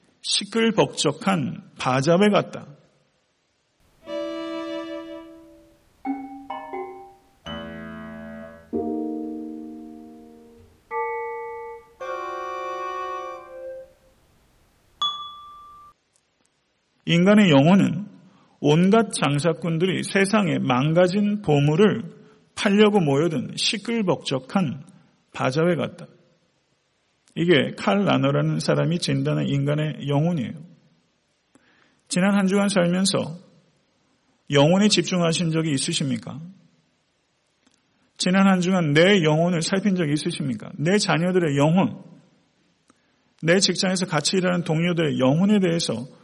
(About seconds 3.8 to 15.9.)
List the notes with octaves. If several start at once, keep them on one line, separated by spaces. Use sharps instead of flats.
E4 D5
C#4 G5
D#5 G5 A#5 C6
F#4 G5
E2 A3 F#7
A#3 D#4 G4 A4
A#4 A5 D6 B6 C#7
F4 F#4 C5 D5 G5 D6
D6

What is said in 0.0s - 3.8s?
시끌벅적한 바잡에 같다.